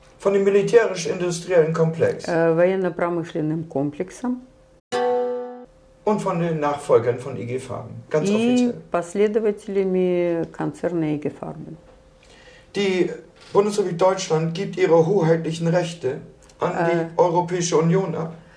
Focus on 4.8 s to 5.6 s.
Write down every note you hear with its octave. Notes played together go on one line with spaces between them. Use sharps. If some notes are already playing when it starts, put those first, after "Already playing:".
B3 F#4 G4 A4